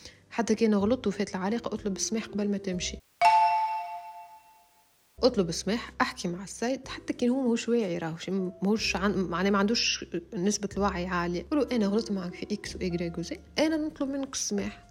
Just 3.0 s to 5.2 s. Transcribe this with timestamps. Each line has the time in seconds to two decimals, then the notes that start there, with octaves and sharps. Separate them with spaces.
3.21 F5 A5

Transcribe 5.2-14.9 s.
أطلب السماح أحكي مع السيد حتى كان هو ماهوش واعي راهو ماهوش عن... معناه ما عندوش نسبة الوعي عالية. قولوا أنا غلطت معك في X Y و Z أنا نطلب منك السماح.